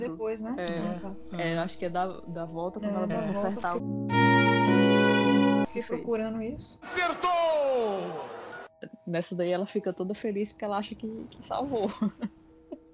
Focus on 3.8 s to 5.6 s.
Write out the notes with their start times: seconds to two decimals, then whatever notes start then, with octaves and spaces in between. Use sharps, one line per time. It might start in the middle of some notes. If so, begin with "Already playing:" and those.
Already playing: A#2 G#3 C#4
4.11 A#2 G#3 C#4 A#4
4.67 G#3 C#4 F#4 B4
5.22 G#3 C#4 F#4